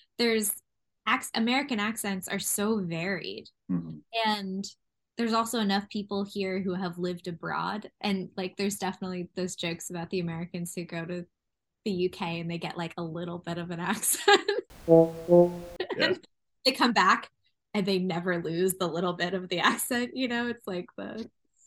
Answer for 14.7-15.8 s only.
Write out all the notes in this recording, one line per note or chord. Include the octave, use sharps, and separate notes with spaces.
E3
F3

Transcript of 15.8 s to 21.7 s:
Yeah. they come back and they never lose the little bit of the accent you know it's like the